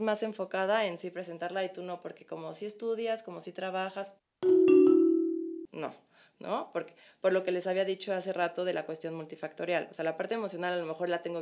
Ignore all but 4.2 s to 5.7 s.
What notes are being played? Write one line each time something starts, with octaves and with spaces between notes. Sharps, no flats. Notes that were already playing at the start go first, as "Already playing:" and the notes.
F#4
E4
D4 F#4
E4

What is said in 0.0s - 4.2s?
más enfocada en sí presentarla y tú no, porque como si estudias, como si trabajas,